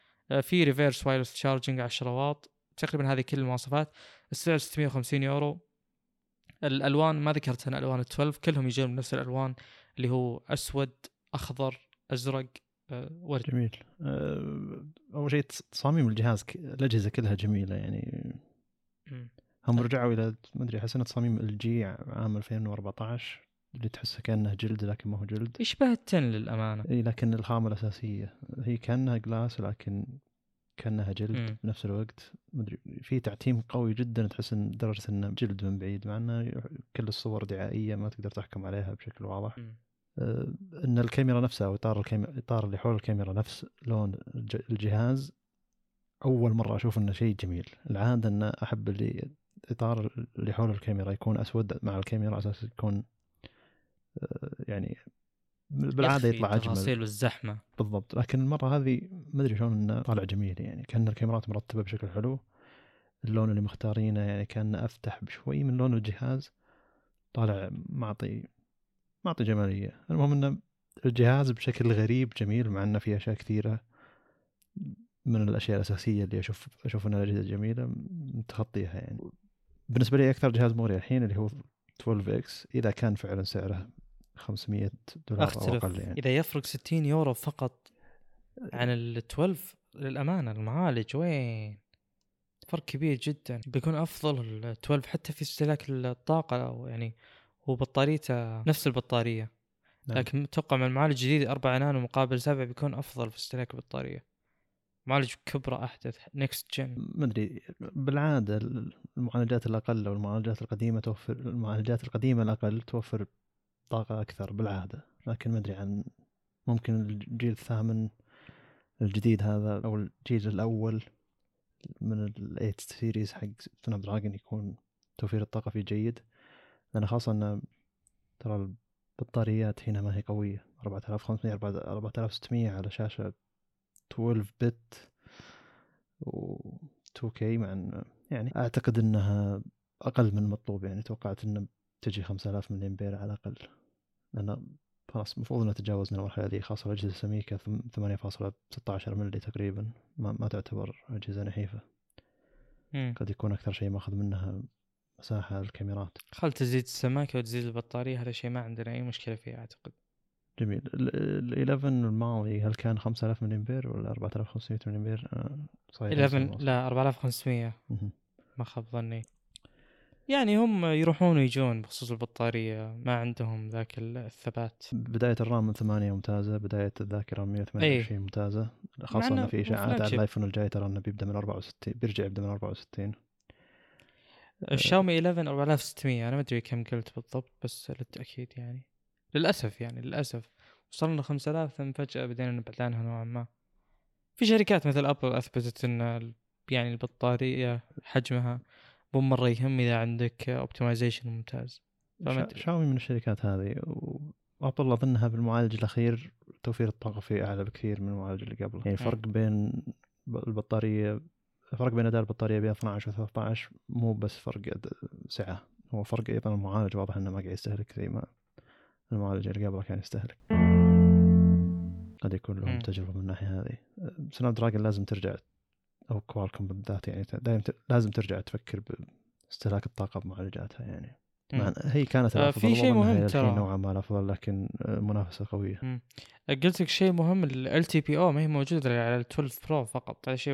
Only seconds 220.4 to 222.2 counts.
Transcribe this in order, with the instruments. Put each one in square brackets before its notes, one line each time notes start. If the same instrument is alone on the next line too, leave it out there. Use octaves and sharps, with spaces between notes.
[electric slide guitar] F2 A3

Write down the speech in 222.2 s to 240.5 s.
قد يكون لهم تجربة من الناحية هذه. سناب دراجون لازم ترجع أو Qualcomm بالذات يعني دائما لازم ترجع تفكر باستهلاك الطاقة بمعالجاتها يعني. مع هي كانت الأفضل في شيء مهم ترى. نوعا ما الأفضل لكن منافسة قوية. مم. قلت لك شيء مهم LTPO ما هي موجودة على ال 12 Pro فقط هذا شيء